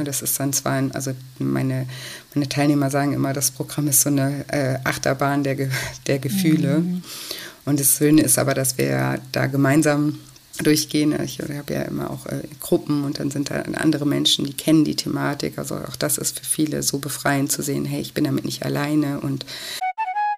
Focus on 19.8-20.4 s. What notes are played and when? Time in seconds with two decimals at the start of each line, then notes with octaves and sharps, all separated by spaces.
19.81 F#5
19.98 A5
20.06 F#5
20.15 G#5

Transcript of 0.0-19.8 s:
Das ist dann zwar, ein, also meine, meine Teilnehmer sagen immer, das Programm ist so eine äh, Achterbahn der, der Gefühle. Mhm. Und das Schöne ist aber, dass wir da gemeinsam durchgehen. Ich habe ja immer auch äh, Gruppen und dann sind da andere Menschen, die kennen die Thematik. Also auch das ist für viele so befreiend zu sehen, hey, ich bin damit nicht alleine und